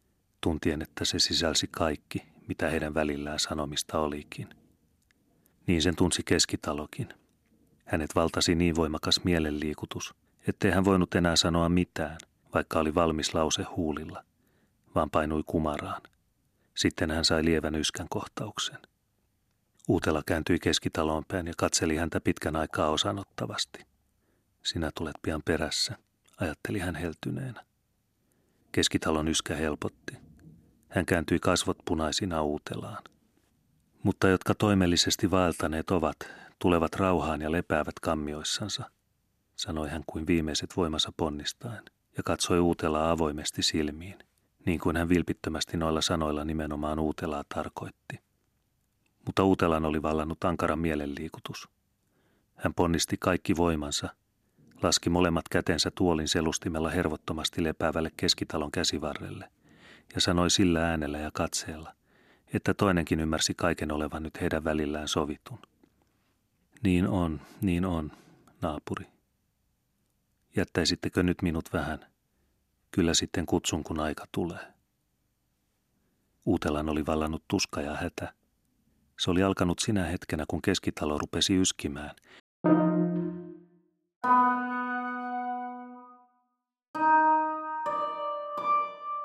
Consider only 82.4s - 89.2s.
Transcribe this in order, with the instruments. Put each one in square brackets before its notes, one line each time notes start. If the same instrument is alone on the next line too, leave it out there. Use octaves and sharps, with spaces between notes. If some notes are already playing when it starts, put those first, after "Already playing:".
[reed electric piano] F3 D#4 F4
[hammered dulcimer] B3 [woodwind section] F#5
[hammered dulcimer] D#4
D5
D6